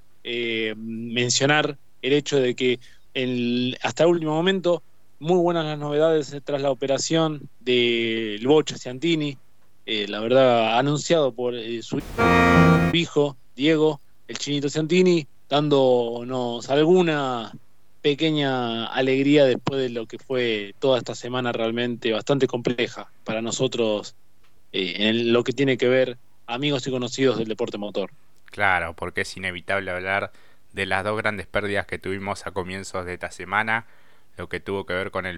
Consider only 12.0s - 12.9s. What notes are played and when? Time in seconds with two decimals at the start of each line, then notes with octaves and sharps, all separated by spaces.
12.18 F2 A#3 A#4 D#5
12.56 E3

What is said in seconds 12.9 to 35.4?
hijo, Diego, el Chinito Santini, dándonos alguna pequeña alegría después de lo que fue toda esta semana realmente bastante compleja para nosotros eh, en lo que tiene que ver amigos y conocidos del deporte motor. Claro, porque es inevitable hablar de las dos grandes pérdidas que tuvimos a comienzos de esta semana, lo que tuvo que ver con el